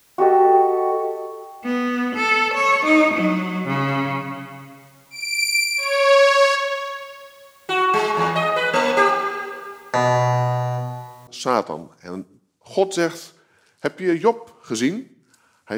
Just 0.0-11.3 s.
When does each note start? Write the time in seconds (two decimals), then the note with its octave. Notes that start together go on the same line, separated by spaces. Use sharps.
0.18 F#4 G4 A4 D#5
1.64 B3
2.16 A4
2.54 C#5
2.86 D#4
3.14 F#3
3.68 C#3
5.10 D7
5.77 C#5
7.69 F#4
7.94 G#3
8.17 E2
8.36 D#5
8.56 B4
8.73 A#3
8.97 G4
9.94 B2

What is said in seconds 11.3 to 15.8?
Satan. En God zegt, heb je Job gezien? Hij